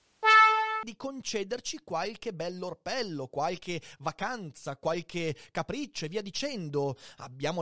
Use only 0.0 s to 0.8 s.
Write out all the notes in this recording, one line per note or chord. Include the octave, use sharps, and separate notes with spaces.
A4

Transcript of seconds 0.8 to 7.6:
di concederci qualche bell'orpello, qualche vacanza, qualche capriccio e via dicendo. Abbiamo